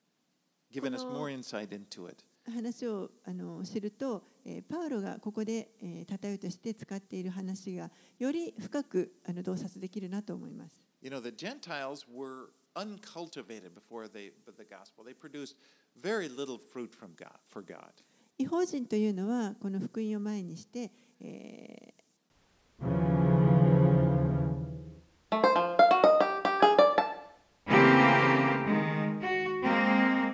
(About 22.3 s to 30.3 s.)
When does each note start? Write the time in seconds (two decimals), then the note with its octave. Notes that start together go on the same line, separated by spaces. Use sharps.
22.81 D#2 C#3 E3 F3
25.32 A3
25.44 C5
25.56 F3
25.79 F5
25.91 F#4
26.04 D#5
26.20 G4
26.45 G4
26.62 G#4
26.79 D5
26.98 A5
27.68 C#3 E3 A3 A#3 C4 G4
28.65 D#3 G#3
29.23 F#4
29.64 G#3 A#3 C4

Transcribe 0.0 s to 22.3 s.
giving us more insight into it. 話をあの知ると、えーパウロがここで、えー、例えとして使っている話がより深くあの洞察できるなと思います。You know, the Gentiles were uncultivated before they but the gospel. They produced very little fruit from God for God. 違法人というのはこの福音を前にして、えー